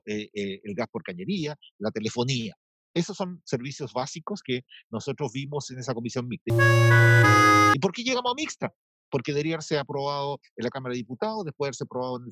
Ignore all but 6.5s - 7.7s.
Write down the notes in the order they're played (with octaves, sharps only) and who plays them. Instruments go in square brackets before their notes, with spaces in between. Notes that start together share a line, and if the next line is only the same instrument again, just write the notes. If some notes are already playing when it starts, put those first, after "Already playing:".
Already playing: [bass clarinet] A#2
[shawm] C#5
B4
[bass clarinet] G#2 [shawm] G#4